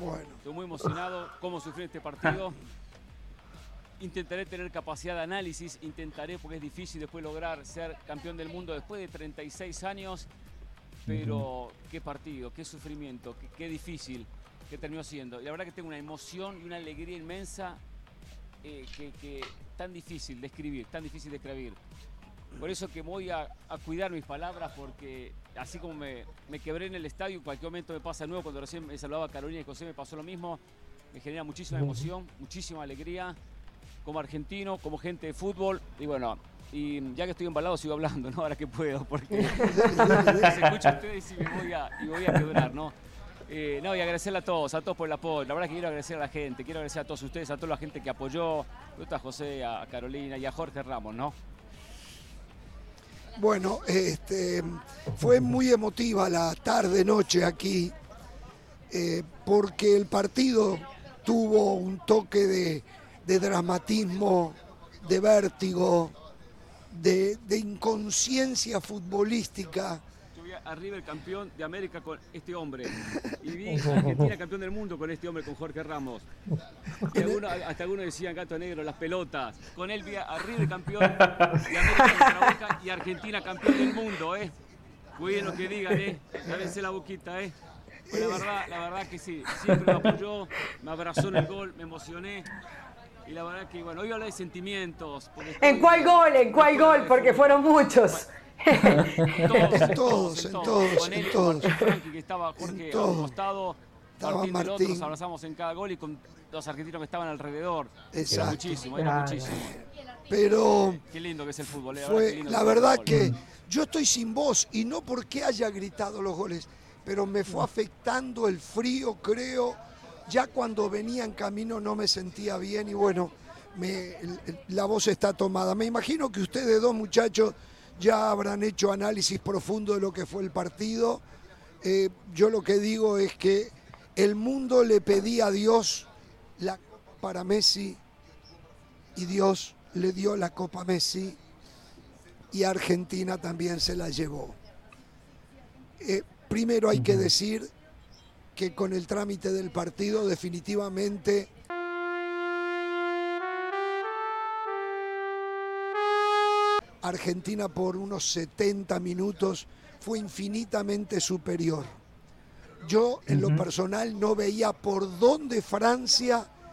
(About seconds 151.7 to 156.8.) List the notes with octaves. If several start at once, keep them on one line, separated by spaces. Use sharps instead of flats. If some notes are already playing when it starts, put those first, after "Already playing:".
Already playing: F4
F#4
G4
A4
G4
G#4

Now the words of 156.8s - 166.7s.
Argentina por unos 70 minutos fue infinitamente superior. Yo en lo personal no veía por dónde Francia